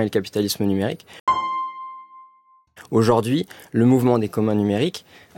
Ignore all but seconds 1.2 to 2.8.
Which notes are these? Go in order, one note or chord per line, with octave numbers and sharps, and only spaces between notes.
C6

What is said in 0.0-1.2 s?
et le capitalisme numérique.